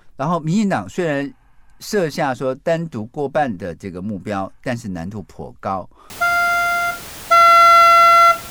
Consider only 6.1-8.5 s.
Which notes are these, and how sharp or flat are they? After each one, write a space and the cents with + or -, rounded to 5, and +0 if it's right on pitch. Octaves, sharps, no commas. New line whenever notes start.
F5 -10
F5 -45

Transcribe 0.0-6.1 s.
然后，民进党虽然设下说单独过半的这个目标，但是难度颇高。